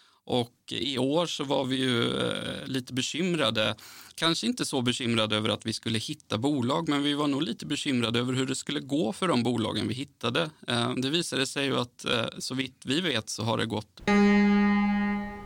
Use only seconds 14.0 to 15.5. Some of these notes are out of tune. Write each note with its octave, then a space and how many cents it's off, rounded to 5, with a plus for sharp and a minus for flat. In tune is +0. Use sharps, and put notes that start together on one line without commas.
G#3 -40 G#5 +0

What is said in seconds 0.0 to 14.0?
Och i år så var vi ju eh, lite bekymrade. Kanske inte så bekymrade över att vi skulle hitta bolag, men vi var nog lite bekymrade över hur det skulle gå för de bolagen vi hittade. Eh, det visade sig ju att eh, så vitt vi vet så har det gått